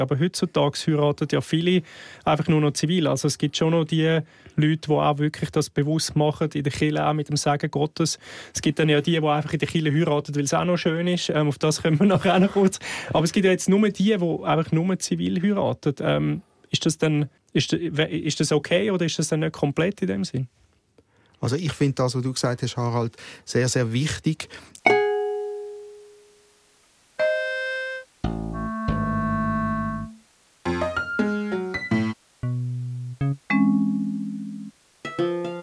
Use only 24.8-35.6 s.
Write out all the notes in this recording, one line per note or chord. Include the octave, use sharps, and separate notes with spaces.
G#4 F#5
C5 D#5
A1
A3
G#1 G2
F2
D#5
F6
G#3
F#3
B6
A2
B2
C#3
E3 G#3 C4 C#4
E5
F3
F5